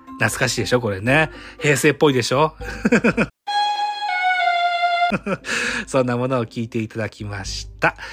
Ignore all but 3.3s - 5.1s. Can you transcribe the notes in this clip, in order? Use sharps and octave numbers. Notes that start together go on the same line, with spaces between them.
G#5
G#5
F#5
F5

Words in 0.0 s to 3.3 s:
懐かしいでしょこれね。平成っぽいでしょ？